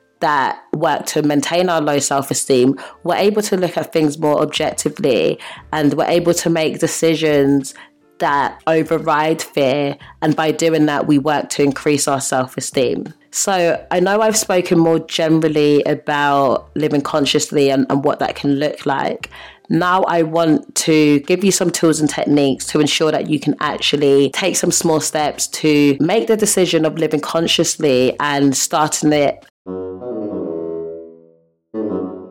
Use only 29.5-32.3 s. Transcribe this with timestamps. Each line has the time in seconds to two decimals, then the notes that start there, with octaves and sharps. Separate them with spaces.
29.66 F#2
30.01 B2
30.11 A2
30.20 G#2
30.31 F#2
30.40 E2
31.74 A2
31.82 G#2
31.89 F#2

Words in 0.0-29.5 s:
that work to maintain our low self esteem, we're able to look at things more objectively and we're able to make decisions that override fear. And by doing that, we work to increase our self esteem. So I know I've spoken more generally about living consciously and, and what that can look like. Now I want to give you some tools and techniques to ensure that you can actually take some small steps to make the decision of living consciously and starting it